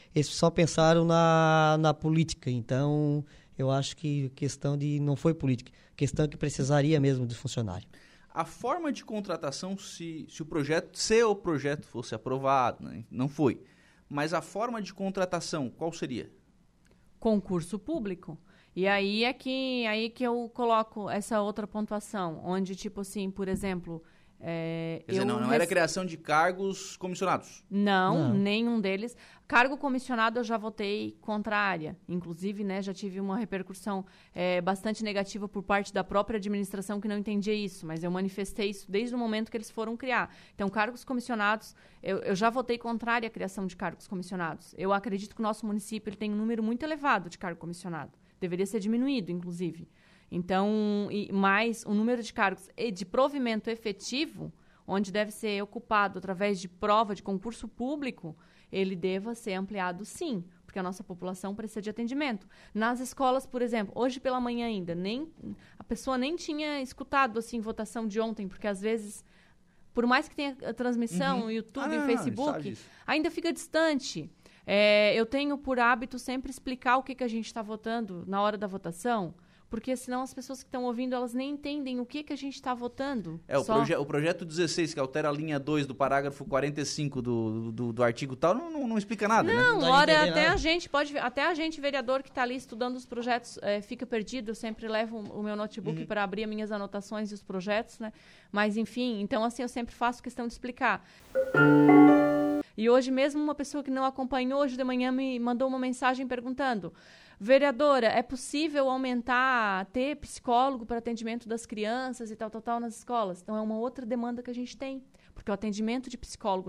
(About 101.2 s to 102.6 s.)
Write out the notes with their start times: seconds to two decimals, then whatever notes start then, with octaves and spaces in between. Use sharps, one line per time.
101.35 C5
101.54 D3 B4 F6
101.88 D4 G4 F#5
102.07 D5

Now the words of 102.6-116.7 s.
E hoje mesmo, uma pessoa que não acompanhou, hoje de manhã me mandou uma mensagem perguntando... Vereadora, é possível aumentar, ter psicólogo para atendimento das crianças e tal, tal, tal nas escolas? Então, é uma outra demanda que a gente tem. Porque o atendimento de psicólogo